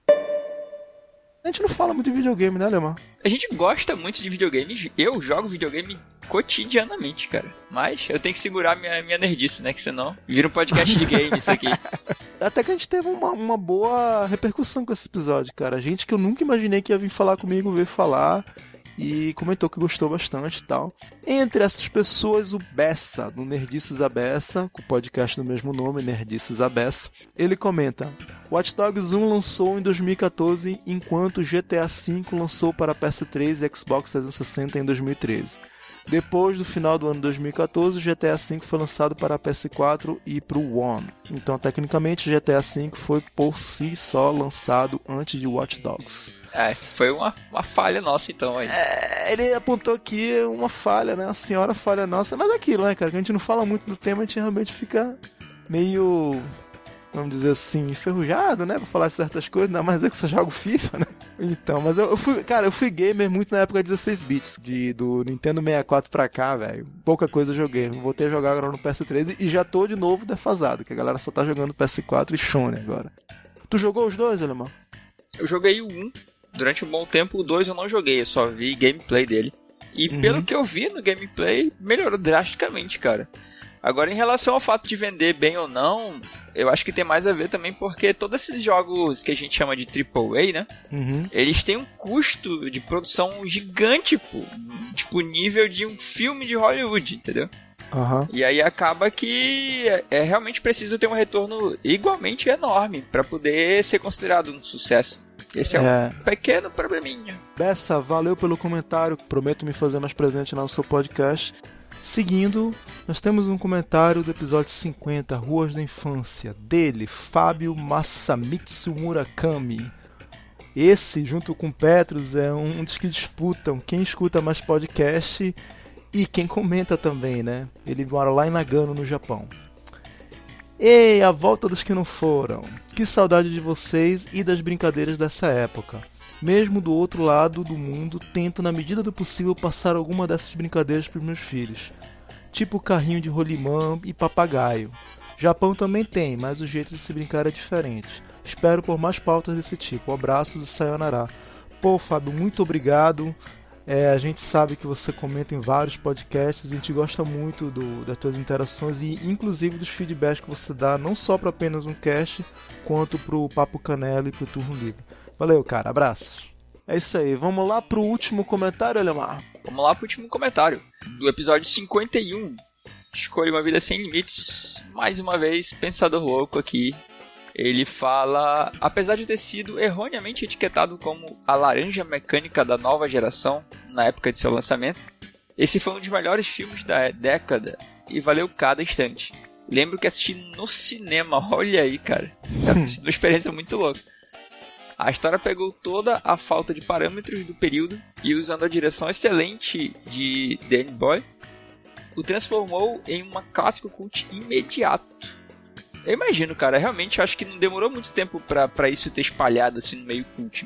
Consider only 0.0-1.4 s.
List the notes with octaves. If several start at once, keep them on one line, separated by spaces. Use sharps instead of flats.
D5